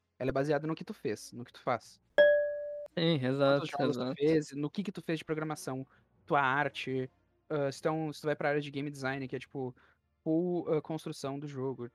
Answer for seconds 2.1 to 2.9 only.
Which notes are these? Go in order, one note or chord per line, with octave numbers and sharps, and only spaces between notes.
D5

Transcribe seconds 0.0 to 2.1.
Ela é baseada no que tu fez, no que tu faz.